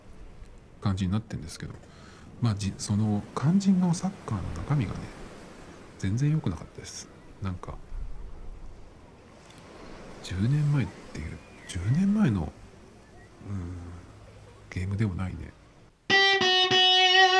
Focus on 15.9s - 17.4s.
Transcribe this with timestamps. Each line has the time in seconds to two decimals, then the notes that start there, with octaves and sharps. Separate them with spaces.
16.11 G4
16.42 F#4
16.71 F#4